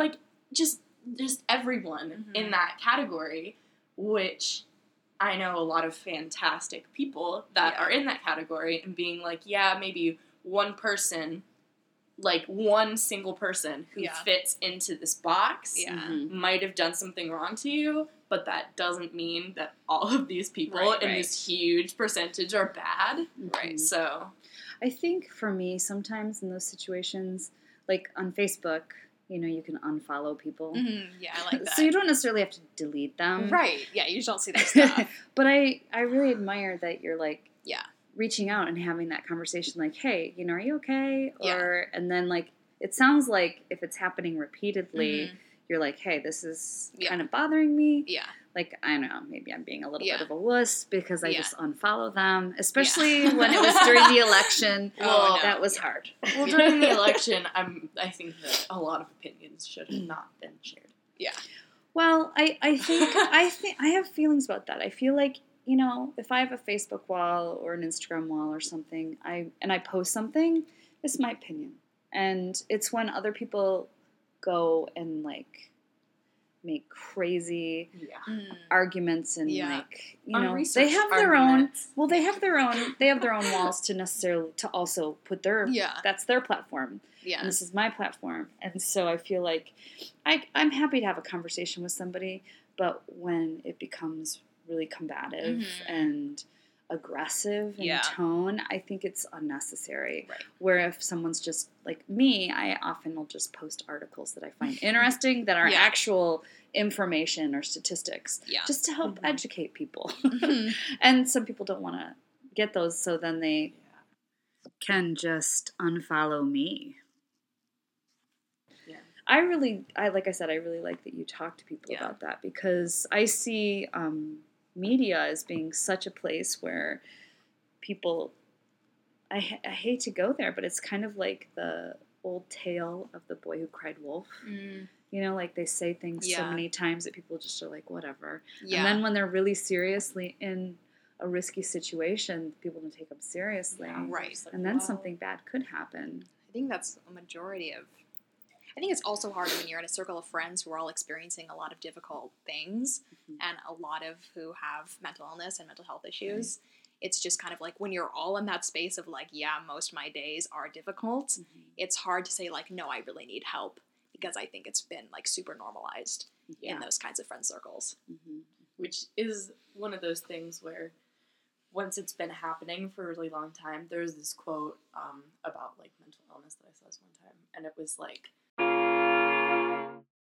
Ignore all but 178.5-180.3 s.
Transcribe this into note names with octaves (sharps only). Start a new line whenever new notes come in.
C#3 A#3 F4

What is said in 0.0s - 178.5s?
like just just everyone Mhm. in that category which i know a lot of fantastic people that Yeah. are in that category and being like yeah maybe one person like one single person who Yeah. fits into this box Yeah. Mhm. might have done something wrong to you, but that doesn't mean that all of these people Right, in right. this huge percentage are bad. Right. Mhm. So, I think for me, sometimes in those situations, like on Facebook, you know, you can unfollow people. Mhm, Yeah, I like that. So you don't necessarily have to delete them. right. Yeah, you don't see that stuff. but I, I really admire that you're like Yeah. reaching out and having that conversation like, hey, you know, are you okay? Yeah. Or and then like it sounds like if it's happening repeatedly, Mhm. You're like, hey, this is Yeah. kind of bothering me. Yeah. Like, I don't know, maybe I'm being a little Yeah. bit of a wuss because I Yeah. just unfollow them, especially when it was during the election. Oh, no. That was hard. well, during the election, I'm I think that a lot of opinions should have not been shared. Yeah. Well, I, I think I think I have feelings about that. I feel like you know if I have a Facebook wall or an Instagram wall or something, I and I post something, it's my opinion, and it's when other people go and like make crazy Yeah. Mm. arguments and Yeah. like you know they have their own well they have their own they have their own walls to necessarily to also put their Yeah. that's their platform Yeah. and this is my platform. And so I feel like I, I'm happy to have a conversation with somebody, but when it becomes really combative Mhm. and aggressive in Yeah. tone, I think it's unnecessary. Right. Where if someone's just like me, I often will just post articles that I find interesting that are Yeah. actual information or statistics Yeah. just to help Mhm. educate people. Mhm. and some people don't want to get those, so then they can just unfollow me. Yeah. I really, I like I said, I really like that you talk to people Yeah. about that because I see um, media as being such a place where people. I, I hate to go there, but it's kind of like the old tale of the boy who cried wolf. Mm. You know, like they say things so many times that people just are like, whatever. Yeah. And then when they're really seriously in a risky situation, people don't take them seriously. Yeah, Right. like, And then wow. something bad could happen. I think that's a majority of. I think it's also hard when you're in a circle of friends who are all experiencing a lot of difficult things Mhm. and a lot of who have mental illness and mental health issues. It's just kind of like when you're all in that space of like, yeah, most of my days are difficult, it's hard to say, like, no, I really need help because I think it's been like super normalized Yeah. in those kinds of friend circles. Mhm. which is one of those things where once it's been happening for a really long time there's this quote um, about like mental illness that i saw this one time and it was like